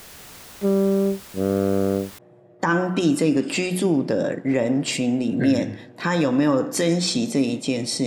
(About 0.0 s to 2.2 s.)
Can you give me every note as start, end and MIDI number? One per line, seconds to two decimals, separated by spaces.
0.63 1.13 55
1.36 2.03 43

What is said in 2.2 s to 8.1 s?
当地这个居住的人群里面，嗯、他有没有珍惜这一件事？